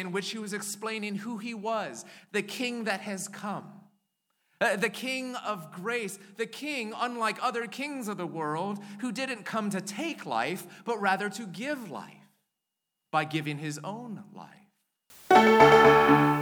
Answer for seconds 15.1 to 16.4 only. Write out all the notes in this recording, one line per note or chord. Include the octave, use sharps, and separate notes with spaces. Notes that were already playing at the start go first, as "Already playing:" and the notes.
F#4
A3 A4
A4
D2 A4
A4
D2 A4
D3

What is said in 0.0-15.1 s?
in which he was explaining who he was, the king that has come. Uh, the king of grace, the king, unlike other kings of the world, who didn't come to take life, but rather to give life by giving his own life,